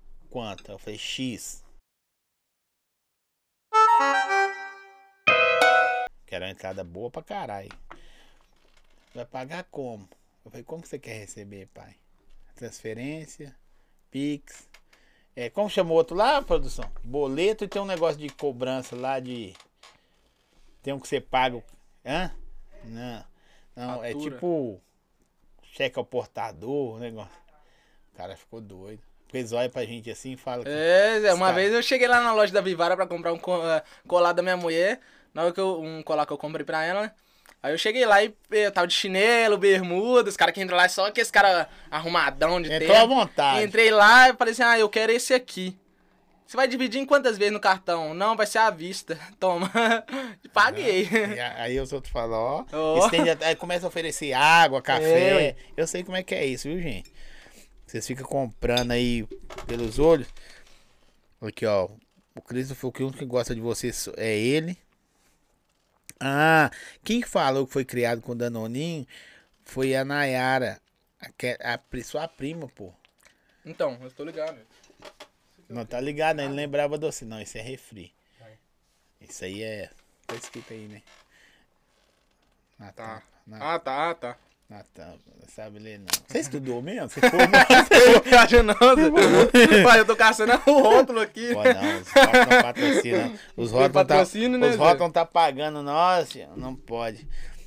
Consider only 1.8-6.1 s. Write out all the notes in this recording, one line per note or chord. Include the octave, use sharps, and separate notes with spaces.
A4
A#5
C#4
G5
G4
B4 C5 D#5 E5
F#5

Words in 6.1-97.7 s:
que era uma entrada boa pra caralho. Vai pagar como? Eu falei, como que você quer receber, pai? Transferência, Pix. É, como chamou outro lá, produção? Boleto e tem um negócio de cobrança lá de. Tem um que você paga. Hã? Não. Não, é Fatura. tipo. Cheque ao portador, o negócio. O cara ficou doido. Porque eles olham pra gente assim e falam. que- É, uma Cara. vez eu cheguei lá na loja da Vivara pra comprar um eh, colar da minha mulher. Na hora que eu, um colar que eu comprei pra ela, né? Aí eu cheguei lá e eh, eu tava de chinelo, bermuda, os caras que entram lá é só aqueles caras arrumadão de Entrou à terno. vontade. Entrei lá e falei assim, ah, eu quero esse aqui. Você vai dividir em quantas vezes no cartão? Não, vai ser à vista. Toma. Paguei. Aí os outros falam, ó. Ó. estende Aí começa a oferecer água, É, café. ué. eu sei como é que é isso, viu, gente? Vocês ficam comprando aí pelos olhos. Aqui, ó. O Cristo falou que o único que gosta de vocês é ele. Ah, quem falou que foi criado com Danoninho foi a Nayara. A, a, sua prima, pô. Então, eu tô ligado. Não tá ligado, né? Ele lembrava doce. Não, isso é refri. Isso aí é. Tá escrito aí, né? Natan. Tá. Na- Ah, tá, tá. Natan, não sabe ler não. Você estudou mesmo? Você formou? Eu viajo não, Zé. Pai, eu tô caçando o rótulo aqui. Pô, não, os rótulos não patrocinam. Os rótulos tá, né, os rótulos não tá pagando filho. não pode.